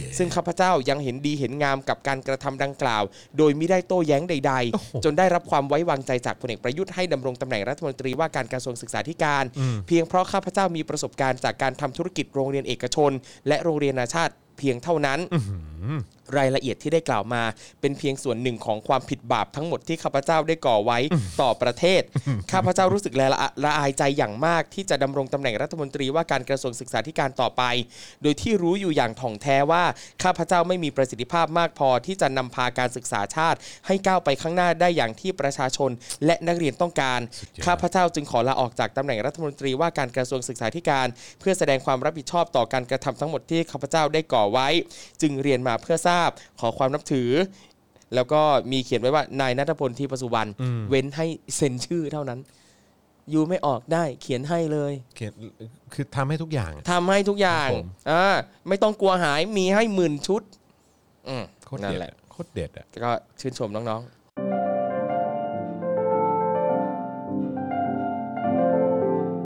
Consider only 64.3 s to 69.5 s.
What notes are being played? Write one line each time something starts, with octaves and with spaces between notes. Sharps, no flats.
C3 G3 C4 D5
F5
D5
C5
D3 A3 D4 D5
F5
D5
A2 F3 A3 D4
C5
A4
D3 F3 A3 D4 A4
C5
D5
C3 G3 D4 F5
G2 D3 G3 C4
G5
F5
C3 A3 D4 F5
F5
A2 F3 A3 C4 D5
C5
A4
A4
D3 F3 C4 G4